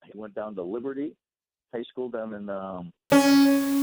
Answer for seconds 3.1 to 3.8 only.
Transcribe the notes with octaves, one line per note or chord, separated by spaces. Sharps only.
C#4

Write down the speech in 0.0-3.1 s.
He went down to Liberty High School down in um,